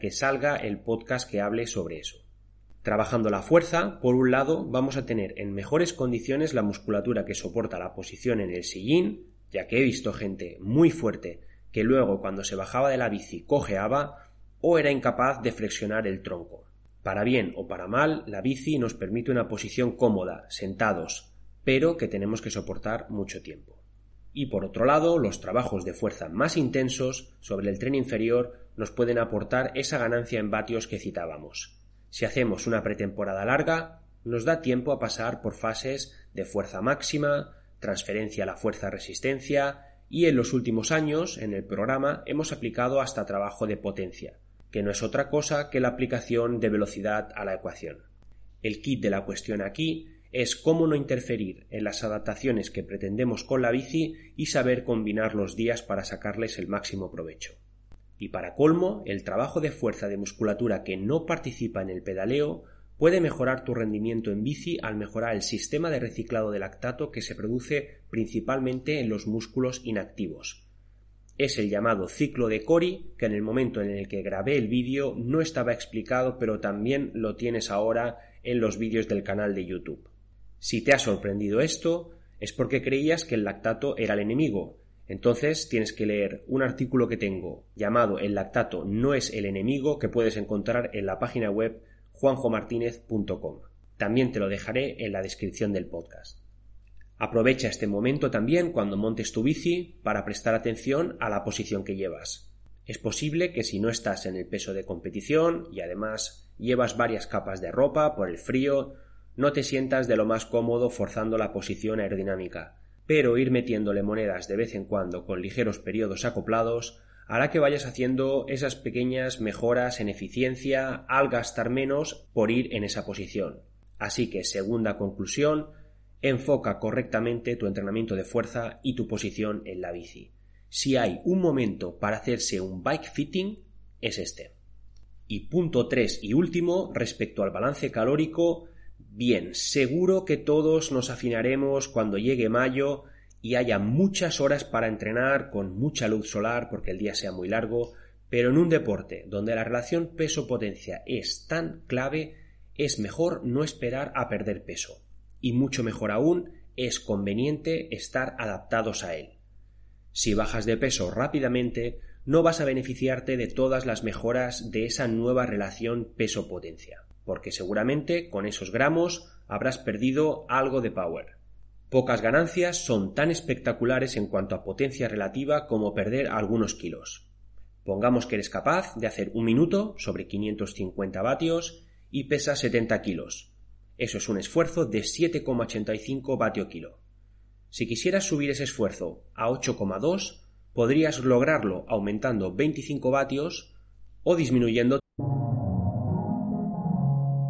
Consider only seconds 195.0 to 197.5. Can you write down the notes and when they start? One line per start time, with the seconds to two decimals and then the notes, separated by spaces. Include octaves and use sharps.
195.19 A#2 C#3
195.29 A#2 C#3
195.40 A#2 C#3
195.51 G#2 B2
195.63 F#2 A#2
195.73 F#2 A#2
195.85 G#2 B2
195.95 G#2 B2
196.07 D#3 F#3
196.18 F3 G#3
196.29 G#3 B3
196.51 F3 G#3
196.73 F3 G#3
196.84 D#3 F#3
196.96 C#3 F3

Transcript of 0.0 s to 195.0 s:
que salga el podcast que hable sobre eso. Trabajando la fuerza, por un lado, vamos a tener en mejores condiciones la musculatura que soporta la posición en el sillín, ya que he visto gente muy fuerte que luego cuando se bajaba de la bici cojeaba o era incapaz de flexionar el tronco. Para bien o para mal, la bici nos permite una posición cómoda, sentados, pero que tenemos que soportar mucho tiempo. Y por otro lado, los trabajos de fuerza más intensos sobre el tren inferior nos pueden aportar esa ganancia en vatios que citábamos. Si hacemos una pretemporada larga, nos da tiempo a pasar por fases de fuerza máxima, transferencia a la fuerza resistencia y en los últimos años en el programa hemos aplicado hasta trabajo de potencia, que no es otra cosa que la aplicación de velocidad a la ecuación. El kit de la cuestión aquí es cómo no interferir en las adaptaciones que pretendemos con la bici y saber combinar los días para sacarles el máximo provecho. Y para colmo, el trabajo de fuerza de musculatura que no participa en el pedaleo puede mejorar tu rendimiento en bici al mejorar el sistema de reciclado de lactato que se produce principalmente en los músculos inactivos. Es el llamado ciclo de Cori, que en el momento en el que grabé el vídeo no estaba explicado, pero también lo tienes ahora en los vídeos del canal de YouTube. Si te ha sorprendido esto, es porque creías que el lactato era el enemigo. Entonces tienes que leer un artículo que tengo llamado El lactato no es el enemigo que puedes encontrar en la página web juanjomartinez.com. También te lo dejaré en la descripción del podcast. Aprovecha este momento también cuando montes tu bici para prestar atención a la posición que llevas. Es posible que si no estás en el peso de competición y además llevas varias capas de ropa por el frío no te sientas de lo más cómodo forzando la posición aerodinámica, pero ir metiéndole monedas de vez en cuando con ligeros periodos acoplados hará que vayas haciendo esas pequeñas mejoras en eficiencia al gastar menos por ir en esa posición. Así que, segunda conclusión, enfoca correctamente tu entrenamiento de fuerza y tu posición en la bici. Si hay un momento para hacerse un bike fitting, es este. Y punto 3 y último, respecto al balance calórico, Bien, seguro que todos nos afinaremos cuando llegue mayo y haya muchas horas para entrenar con mucha luz solar porque el día sea muy largo, pero en un deporte donde la relación peso-potencia es tan clave, es mejor no esperar a perder peso. Y mucho mejor aún, es conveniente estar adaptados a él. Si bajas de peso rápidamente, no vas a beneficiarte de todas las mejoras de esa nueva relación peso-potencia porque seguramente con esos gramos habrás perdido algo de power. Pocas ganancias son tan espectaculares en cuanto a potencia relativa como perder algunos kilos. Pongamos que eres capaz de hacer un minuto sobre 550 vatios y pesa 70 kilos. Eso es un esfuerzo de 7,85 vatio kilo. Si quisieras subir ese esfuerzo a 8,2, podrías lograrlo aumentando 25 vatios o disminuyendo